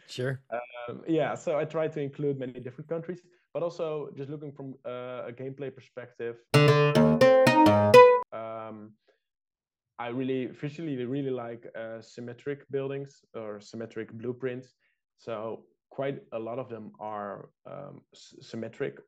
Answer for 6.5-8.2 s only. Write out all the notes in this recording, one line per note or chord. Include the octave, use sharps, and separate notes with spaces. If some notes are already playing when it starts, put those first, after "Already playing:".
D3
D3
D#2
C4
D#4
G#2
B4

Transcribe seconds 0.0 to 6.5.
Sure. Um, yeah. So I try to include many different countries, but also just looking from uh, a gameplay perspective.